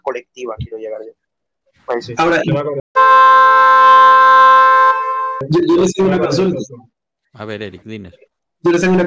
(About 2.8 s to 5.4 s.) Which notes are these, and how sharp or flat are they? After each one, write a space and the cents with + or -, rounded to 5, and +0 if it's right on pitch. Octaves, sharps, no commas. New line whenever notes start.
A4 +15 C5 +0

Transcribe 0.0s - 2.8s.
colectiva, quiero llegar yo. Ahora, yo,